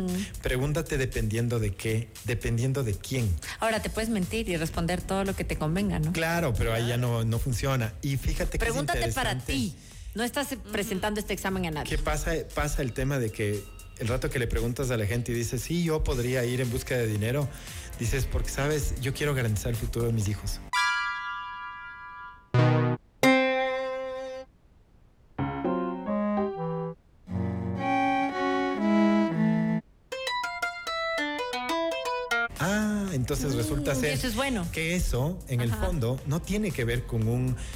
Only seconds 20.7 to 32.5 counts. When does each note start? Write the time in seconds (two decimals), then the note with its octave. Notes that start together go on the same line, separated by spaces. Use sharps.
20.73 B5 D6 F6 G#6
22.54 B2 D#3
23.23 C4
25.38 C#2
25.64 F#3 C4 F4
26.06 G#3 C#5
26.37 G4
26.56 E3
27.29 F#2 A#2
27.78 C#4 G5
28.33 C#4 F#4
28.79 G#3 E4
29.31 E3 A3
30.12 C5
30.27 B5
30.43 F5
30.62 F5
30.87 E5
31.18 D4
31.39 B4
31.53 B3
31.69 E4
31.91 C5
32.05 B4
32.31 A#3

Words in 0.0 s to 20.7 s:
Pregúntate dependiendo de qué, dependiendo de quién. Ahora te puedes mentir y responder todo lo que te convenga, ¿no? Claro, pero ahí ya no, no funciona. Y fíjate que Pregúntate para ti. No estás presentando este examen a nadie. ¿Qué pasa? Pasa el tema de que el rato que le preguntas a la gente y dices, sí, yo podría ir en busca de dinero, dices, porque sabes, yo quiero garantizar el futuro de mis hijos.